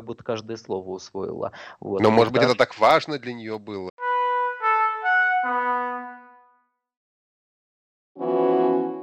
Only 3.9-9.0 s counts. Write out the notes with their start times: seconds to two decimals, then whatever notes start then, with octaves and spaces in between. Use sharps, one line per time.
4.01 B4
4.62 A4
5.04 F#5
5.45 B3
8.18 E3 F3 B3 C#4 F#4